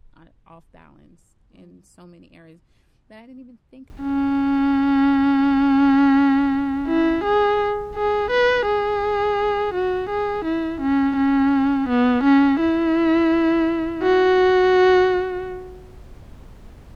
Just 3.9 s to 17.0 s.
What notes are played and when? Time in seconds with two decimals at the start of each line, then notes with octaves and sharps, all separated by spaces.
4.02 C#4
6.87 E4
7.24 G#4
7.95 G#4
8.31 B4
8.66 G#4
9.74 F#4
10.10 G#4
10.45 E4
10.81 C#4
11.17 C#4
11.89 B3
12.24 C#4
12.61 E4
14.03 F#4